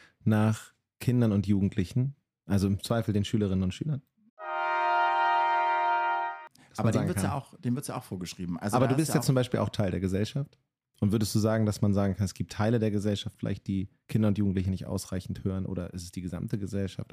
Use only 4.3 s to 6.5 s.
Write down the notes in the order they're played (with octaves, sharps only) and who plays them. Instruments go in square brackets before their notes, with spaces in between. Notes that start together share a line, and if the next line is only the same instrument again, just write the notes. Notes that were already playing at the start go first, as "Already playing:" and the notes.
[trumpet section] F4 G4 D#5 F5 G5 A#5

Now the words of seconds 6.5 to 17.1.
aber dem sagen wird's ja auch, dem wird's ja auch vorgeschrieben. Also Aber du bist ist ja auch- zum Beispiel auch Teil der Gesellschaft. Und würdest du sagen, dass man sagen kann, es gibt Teile der Gesellschaft vielleicht, die Kinder und Jugendliche nicht ausreichend hören oder ist es die gesamte Gesellschaft?